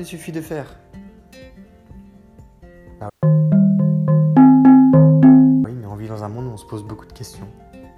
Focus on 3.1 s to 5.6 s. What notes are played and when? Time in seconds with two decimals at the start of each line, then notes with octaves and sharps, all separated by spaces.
3.23 D#3
3.52 G3
3.79 D#3
4.08 D#3
4.37 C4
4.65 C4
4.93 D#3
5.23 C4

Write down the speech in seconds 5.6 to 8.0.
oui, mais on vit dans un monde où on se pose beaucoup de questions.